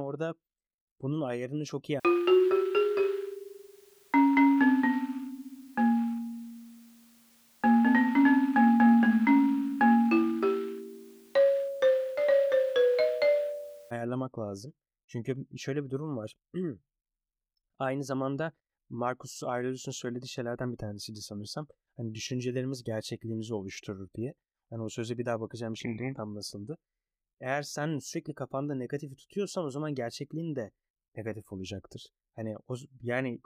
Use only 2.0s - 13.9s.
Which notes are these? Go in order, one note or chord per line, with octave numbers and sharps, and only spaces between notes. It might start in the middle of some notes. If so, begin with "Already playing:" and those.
F4
F#4
G4
G#4
G4
C#4
C#4
C4
B3
A#3
A#3
C4
B3
C#4
C4
A#3
A#3
A3
C#4
A#3
E4
G4
C#5
C5
D5
C#5
C5
B4
D#5
D5